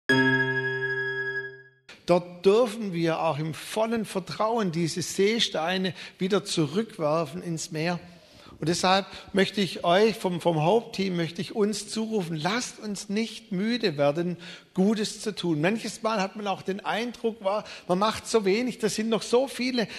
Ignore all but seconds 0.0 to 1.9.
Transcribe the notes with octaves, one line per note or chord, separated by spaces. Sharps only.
C3 G#6